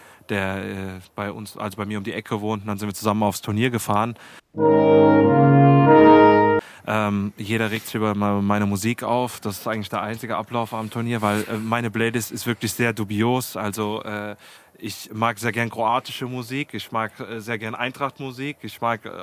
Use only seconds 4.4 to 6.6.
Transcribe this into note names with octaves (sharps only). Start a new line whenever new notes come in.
G#2 D#3 C#4 A#4
C#3 A#3 F4
G#2 G#3 D#4 A#4